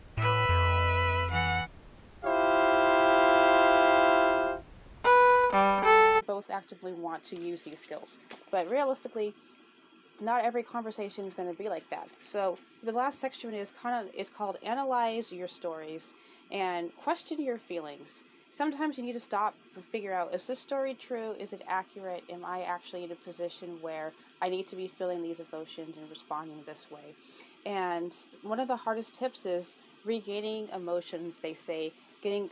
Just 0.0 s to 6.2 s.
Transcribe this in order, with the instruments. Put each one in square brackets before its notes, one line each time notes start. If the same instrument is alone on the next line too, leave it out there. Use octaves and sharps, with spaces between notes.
[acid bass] A2 [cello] B4 E5
[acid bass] F2
[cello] E3 F#5
[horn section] E4 F4 G4 C5 F5
[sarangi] B4
G3
A4